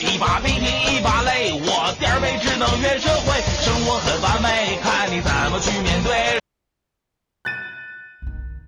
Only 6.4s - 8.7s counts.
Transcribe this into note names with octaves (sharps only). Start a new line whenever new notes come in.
F#6 A6 D#7
B1 D#3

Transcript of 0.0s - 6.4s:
一把鼻涕一把泪，我点儿背只能怨社会，生活很完美，看你怎么去面对。